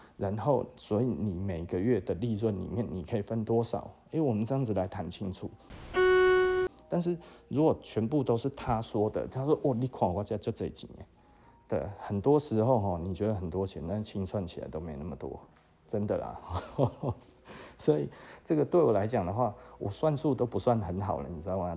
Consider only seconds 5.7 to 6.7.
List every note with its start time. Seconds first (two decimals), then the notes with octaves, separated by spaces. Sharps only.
5.94 F#4